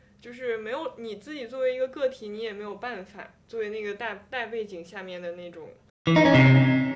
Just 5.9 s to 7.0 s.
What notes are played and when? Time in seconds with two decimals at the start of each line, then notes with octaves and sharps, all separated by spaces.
6.07 E3
6.16 D#4
6.25 C#4
6.34 C3